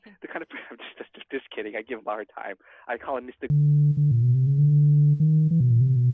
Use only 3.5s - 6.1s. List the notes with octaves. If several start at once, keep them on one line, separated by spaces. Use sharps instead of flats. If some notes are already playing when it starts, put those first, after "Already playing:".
Already playing: D3
D3
A#2
B2
C3
C#3
D3
D#3
E3
B2
A#2
C3
B2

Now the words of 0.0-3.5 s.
the kind of I'm just, just just kidding. I give him a hard time. I call him Mr.